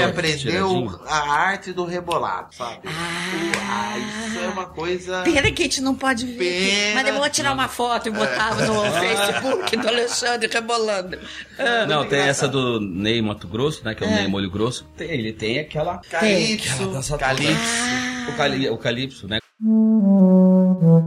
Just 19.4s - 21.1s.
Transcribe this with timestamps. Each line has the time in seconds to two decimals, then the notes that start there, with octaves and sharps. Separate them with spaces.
19.61 A3
20.00 G3
20.19 F#3
20.79 E3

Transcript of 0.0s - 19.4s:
ele aprendeu Tiradinho. a arte do rebolado, sabe? Ah. Uai, isso é uma coisa... Pena que a gente não pode ver. Pena. Mas eu vou tirar uma foto e botar no Facebook do Alexandre rebolando. Ah, Não, tem essa do Ney Mato Grosso, né? Que é o Ney Molho Grosso. Tem- ele tem aquela. Calypso, Aquela dança. Calypso. O, cali, o Calypso, né?